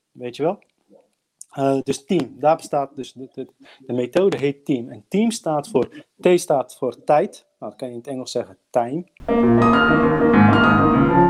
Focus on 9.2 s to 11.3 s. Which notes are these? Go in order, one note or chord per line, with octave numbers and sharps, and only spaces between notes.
A#3
A#2
A#3 D#6
D#2 F6
D#3 A#3
D#2
D#3 A#3
G#2
D#3 A#3 F6
G#2 D#6
D#3 A#3
C#2
C#3 F3